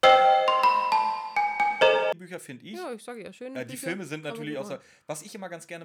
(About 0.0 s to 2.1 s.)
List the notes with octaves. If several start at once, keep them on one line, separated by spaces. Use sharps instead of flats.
C5 D#5 G5 E6
C6
B5
A5
G#5
G#5
A4 C5 D#5 A#5